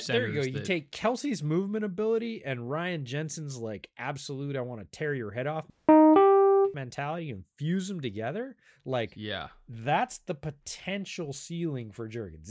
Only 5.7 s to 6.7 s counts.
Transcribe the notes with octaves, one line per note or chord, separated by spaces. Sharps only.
D#4
G4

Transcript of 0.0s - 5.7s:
centers. There you go. You that- take Kelce's movement ability and Ryan Jensen's like absolute I want to tear your head off